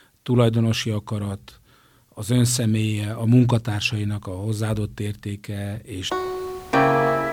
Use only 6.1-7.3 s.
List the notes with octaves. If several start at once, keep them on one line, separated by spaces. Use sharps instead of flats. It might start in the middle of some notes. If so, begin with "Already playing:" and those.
F#4
C#3 A#3 C4 E4 G4